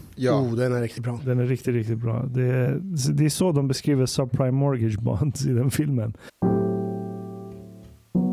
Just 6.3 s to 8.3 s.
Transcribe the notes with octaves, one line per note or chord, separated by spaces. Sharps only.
A2 F#3 A3 C4 G4
F#3 B3